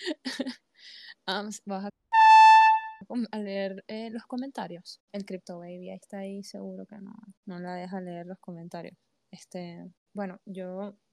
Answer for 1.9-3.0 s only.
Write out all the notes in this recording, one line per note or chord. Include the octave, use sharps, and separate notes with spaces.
A5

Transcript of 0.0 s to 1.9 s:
¿Vas